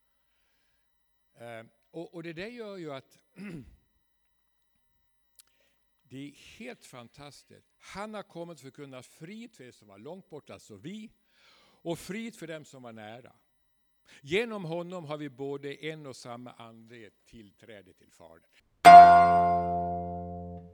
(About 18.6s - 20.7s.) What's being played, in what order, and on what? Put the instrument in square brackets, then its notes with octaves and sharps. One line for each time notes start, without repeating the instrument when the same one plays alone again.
[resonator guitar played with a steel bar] F2 F5